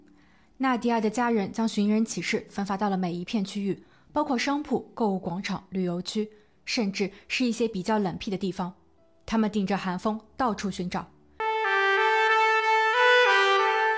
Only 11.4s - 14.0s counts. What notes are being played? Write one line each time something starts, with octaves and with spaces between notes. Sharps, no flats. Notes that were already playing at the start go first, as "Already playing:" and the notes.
Already playing: A4
G4
A4
A4
A4
B4
G4
A4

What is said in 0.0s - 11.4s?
纳迪亚的家人将寻人启事分发到了每一片区域，包括商铺、购物广场、旅游区，甚至是一些比较冷僻的地方。他们顶着寒风到处寻找，